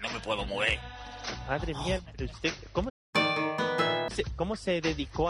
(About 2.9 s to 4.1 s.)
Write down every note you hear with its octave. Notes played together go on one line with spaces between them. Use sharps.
D#3 D5
D#3
B3
A#2 E5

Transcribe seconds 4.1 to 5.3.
se, ¿cómo se dedicó